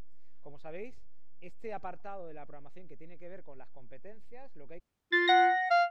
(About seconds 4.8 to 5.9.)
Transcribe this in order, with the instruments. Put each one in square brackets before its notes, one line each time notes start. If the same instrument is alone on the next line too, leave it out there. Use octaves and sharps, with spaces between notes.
[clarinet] F4 [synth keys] A6
[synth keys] F#5 A#6
[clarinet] F5